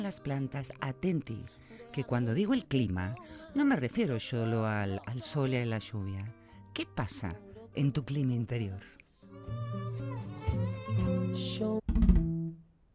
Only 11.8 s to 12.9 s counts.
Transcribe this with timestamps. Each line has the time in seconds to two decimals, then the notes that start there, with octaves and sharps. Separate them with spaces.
11.89 C4
11.95 A3
12.02 G3
12.09 F#3
12.15 E3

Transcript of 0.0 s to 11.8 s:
las plantas, atenti que cuando digo el clima, no me refiero solo al, al sol y a la lluvia. ¿Qué pasa en tu clima interior? Yo